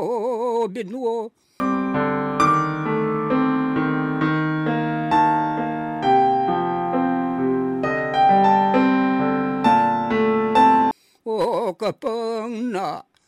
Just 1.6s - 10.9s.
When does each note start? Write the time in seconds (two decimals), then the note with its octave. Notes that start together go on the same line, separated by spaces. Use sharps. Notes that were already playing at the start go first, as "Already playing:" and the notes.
Already playing: G3 C4 D6
1.94 D3
2.40 D#3 D6
2.85 A3
3.30 C4
3.76 D#3
4.21 D#3
4.66 A#3
5.11 D#3 A5
5.58 A#3
6.02 C3 G5
6.48 F3
6.93 C4
7.38 C3
7.83 D3 D#5
8.14 G5
8.29 G3
8.44 A5
8.74 C4
9.19 D3
9.64 A#2 A5
10.10 A3
10.55 C4 A5